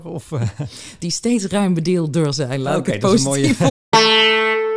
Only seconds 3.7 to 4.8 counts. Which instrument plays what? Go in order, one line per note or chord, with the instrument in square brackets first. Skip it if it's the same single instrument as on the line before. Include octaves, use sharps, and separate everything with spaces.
[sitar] A3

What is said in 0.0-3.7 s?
Of, uh... Die steeds ruim bedeelder zijn, laat okay, ik het positief mooie...